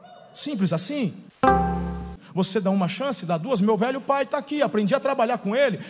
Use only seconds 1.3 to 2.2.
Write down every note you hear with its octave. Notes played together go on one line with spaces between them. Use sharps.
C#2 F3 C4 G4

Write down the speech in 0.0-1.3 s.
Simples assim.